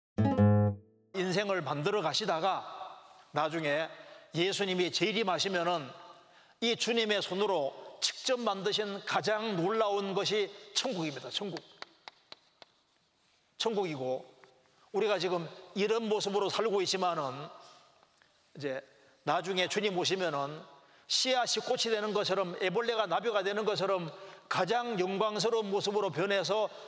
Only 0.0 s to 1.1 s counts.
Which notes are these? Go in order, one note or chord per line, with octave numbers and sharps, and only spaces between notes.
A2
C#4
C4
G#2